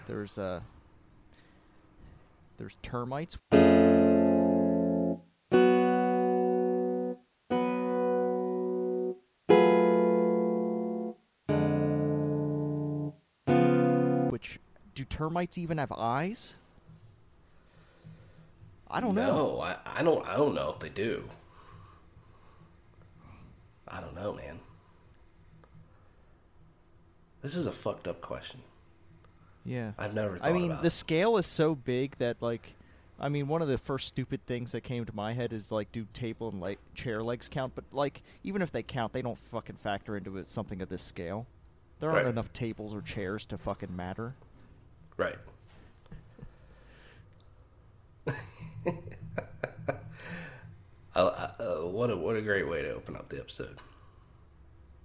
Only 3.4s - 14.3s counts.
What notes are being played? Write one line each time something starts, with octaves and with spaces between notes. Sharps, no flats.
F2 F3 A3 C#4 G#4
F#3 B3 F#4
F#3 B3 F#4 B4
F#3 A3 F4 G#4 B4
F2 D3 G#3
C#3 F3 B3 F4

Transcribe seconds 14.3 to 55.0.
Which do termites even have eyes? I don't know. No, I, I don't. I don't know if they do. I don't know, man. This is a fucked up question. Yeah. I've never. Thought I mean, the it. scale is so big that like, I mean, one of the first stupid things that came to my head is like, do table and like chair legs count? But like, even if they count, they don't fucking factor into it something of this scale. There aren't Right. enough tables or chairs to fucking matter. right. uh, uh, what a what a great way to open up the episode.